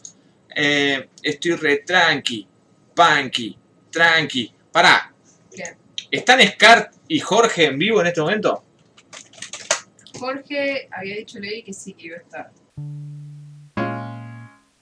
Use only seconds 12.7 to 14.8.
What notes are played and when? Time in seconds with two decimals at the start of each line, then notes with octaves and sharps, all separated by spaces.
12.77 D3
13.77 A#2 G#3 C#4 F4